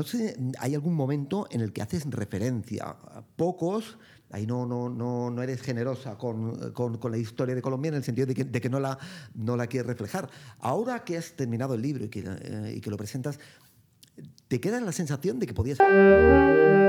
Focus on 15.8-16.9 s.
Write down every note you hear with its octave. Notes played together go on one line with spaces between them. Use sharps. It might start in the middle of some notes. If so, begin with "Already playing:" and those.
Already playing: G4
G3
D#2
C#4
D#3
G3